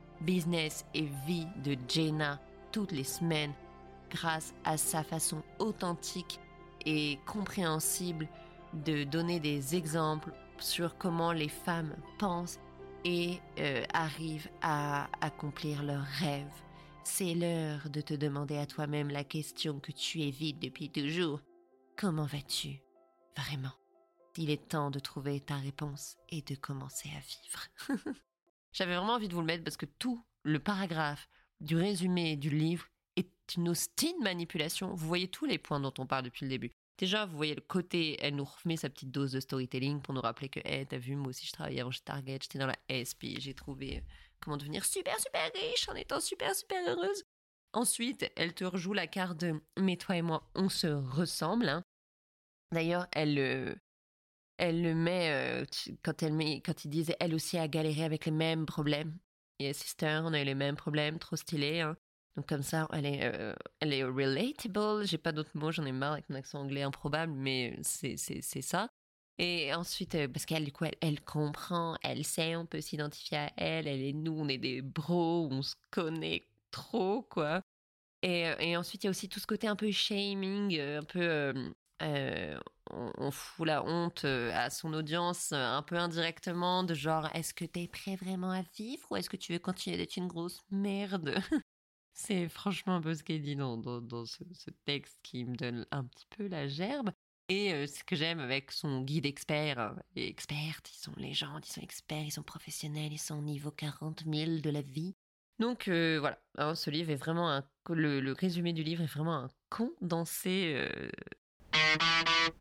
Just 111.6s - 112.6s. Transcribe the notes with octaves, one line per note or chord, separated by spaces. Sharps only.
D#3
E3
E3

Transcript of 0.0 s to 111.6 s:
business et vie de Jenna toutes les semaines grâce à sa façon authentique et compréhensible de donner des exemples sur comment les femmes pensent et euh, arrivent à accomplir leurs rêves. C'est l'heure de te demander à toi-même la question que tu évites depuis toujours. Comment vas-tu? Vraiment. Il est temps de trouver ta réponse et de commencer à vivre. J'avais vraiment envie de vous le mettre parce que tout le paragraphe du résumé du livre est une hostile manipulation. Vous voyez tous les points dont on parle depuis le début. Déjà, vous voyez le côté, elle nous remet sa petite dose de storytelling pour nous rappeler que, hé, t'as vu, moi aussi je travaillais avant chez Target, j'étais dans la SP, j'ai trouvé euh, comment devenir super, super riche en étant super, super heureuse. Ensuite, elle te rejoue la carte de Mais toi et moi, on se ressemble. Hein. D'ailleurs, elle, euh, elle le met, euh, quand, elle met, quand Elle aussi a galéré avec les mêmes problèmes. Et sister, on a eu les mêmes problèmes, trop stylé. Hein. Donc comme ça, elle est, euh, elle est relatable. J'ai pas d'autres mots, j'en ai marre avec mon accent anglais improbable, mais c'est, ça. Et ensuite, euh, parce qu'elle, elle, comprend, elle sait, on peut s'identifier à elle, elle et nous, on est des bros, on se connaît trop, quoi. Et, euh, et ensuite, il y a aussi tout ce côté un peu shaming, un peu... on, on, fout la honte à son audience un peu indirectement, de genre, est-ce que t'es prêt vraiment à vivre ou est-ce que tu veux continuer d'être une grosse merde? C'est franchement un peu ce qu'elle dit dans, dans, ce, texte qui me donne un petit peu la gerbe. Et euh, ce que j'aime avec son guide expert, hein, les expertes, ils sont légendes, ils sont experts, ils sont professionnels, ils sont au niveau 40 000 de la vie. Donc euh, voilà, hein, ce livre est vraiment un... Le, résumé du livre est vraiment un condensé euh,